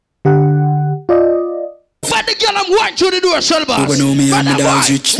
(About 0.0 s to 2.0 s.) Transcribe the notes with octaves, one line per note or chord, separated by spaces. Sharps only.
D3 G4 F#5
F4 D5 D#5